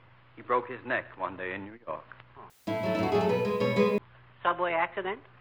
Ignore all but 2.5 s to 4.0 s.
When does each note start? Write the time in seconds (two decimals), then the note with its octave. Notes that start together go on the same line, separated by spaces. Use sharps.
2.67 A2 E4
2.83 F#3 A3
2.95 E4
2.99 A2 F#4
3.12 F#3 A3 G#4
3.21 A4
3.29 B2 B4
3.45 G#3
3.60 B2 C#5
3.76 G#3 B4